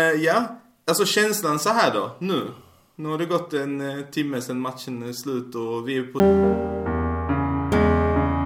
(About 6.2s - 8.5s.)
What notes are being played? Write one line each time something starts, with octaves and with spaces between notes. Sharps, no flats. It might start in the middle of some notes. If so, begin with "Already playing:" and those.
Already playing: E2 C#3 G3
A#3
E2
C#3
E2 G#3
C#3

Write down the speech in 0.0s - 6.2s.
ja, alltså känslan så här då, nu. Nu har det gått en eh, timme sedan matchen är slut och vi är på